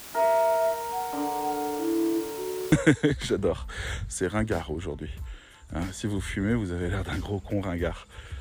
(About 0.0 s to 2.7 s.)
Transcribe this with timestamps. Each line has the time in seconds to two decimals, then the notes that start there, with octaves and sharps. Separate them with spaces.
0.15 A#4 E5
0.92 F#5
1.13 D3
1.78 E4
2.37 F#4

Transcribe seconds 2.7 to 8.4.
J'adore. C'est ringard aujourd'hui. Hein, si vous fumez, vous avez l'air d'un gros con ringard.